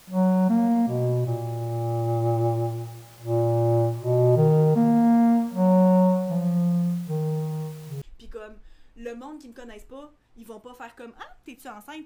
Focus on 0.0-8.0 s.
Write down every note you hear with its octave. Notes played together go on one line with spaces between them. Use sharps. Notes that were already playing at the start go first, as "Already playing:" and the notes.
F#3
A#3
B2
A#2
A#2
B2
D#3
A#3
F#3
F3
D#3
C#3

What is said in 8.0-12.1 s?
Puis comme, le monde qui me connaisse pas, ils vont pas faire comme, ah, t'es-tu enceinte?